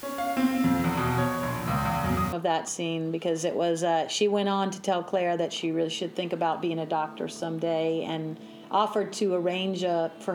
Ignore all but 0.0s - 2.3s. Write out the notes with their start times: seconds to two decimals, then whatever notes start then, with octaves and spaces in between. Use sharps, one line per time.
0.03 C#4
0.18 F5
0.37 C4
0.64 F2
0.84 E2
0.97 B2
1.18 C#5
1.43 A#1
1.67 C#2
1.85 E2
2.04 F#2
2.17 D#6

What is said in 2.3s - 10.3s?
of that scene because it was uh, she went on to tell Claire that she really should think about being a doctor someday and offered to arrange uh, for